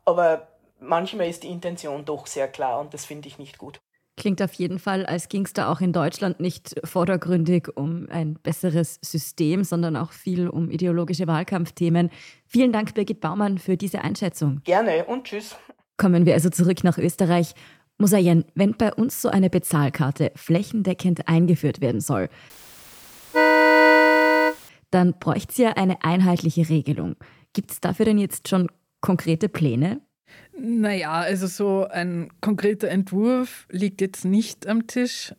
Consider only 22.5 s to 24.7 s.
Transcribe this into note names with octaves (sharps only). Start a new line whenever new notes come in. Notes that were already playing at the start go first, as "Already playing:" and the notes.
D#4 B4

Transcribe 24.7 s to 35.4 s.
dann bräuchte es ja eine einheitliche Regelung. Gibt es dafür denn jetzt schon konkrete Pläne? Naja, also so ein konkreter Entwurf liegt jetzt nicht am Tisch.